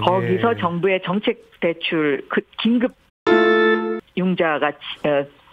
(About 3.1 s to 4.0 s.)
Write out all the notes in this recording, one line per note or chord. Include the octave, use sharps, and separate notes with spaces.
A3 E4 F4 A4